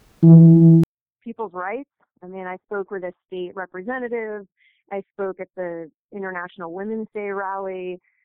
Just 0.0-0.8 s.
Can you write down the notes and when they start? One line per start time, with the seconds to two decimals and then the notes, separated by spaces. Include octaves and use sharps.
0.22 E3